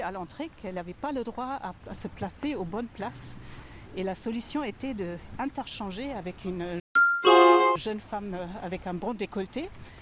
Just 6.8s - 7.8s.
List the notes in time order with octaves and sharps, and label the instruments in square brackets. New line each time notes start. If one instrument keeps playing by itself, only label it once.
[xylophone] F6
[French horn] F4 [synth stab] F#4 G#4 [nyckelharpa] C5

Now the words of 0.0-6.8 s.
à l'entrée qu'elle n'avait pas le droit à, à se placer aux bonnes places. Et la solution était de interchanger avec une